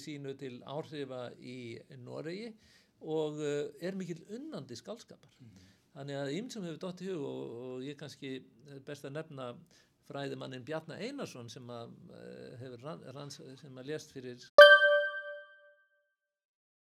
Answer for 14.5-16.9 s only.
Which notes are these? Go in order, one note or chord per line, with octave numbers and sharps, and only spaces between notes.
D5 G6